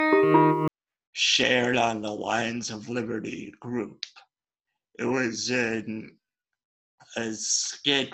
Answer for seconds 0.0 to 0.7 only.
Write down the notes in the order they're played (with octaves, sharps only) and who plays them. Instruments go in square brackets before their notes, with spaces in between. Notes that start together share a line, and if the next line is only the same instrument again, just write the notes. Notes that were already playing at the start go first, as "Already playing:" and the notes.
Already playing: [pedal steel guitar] D#4
[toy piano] G4
[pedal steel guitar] D#3
[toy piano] F4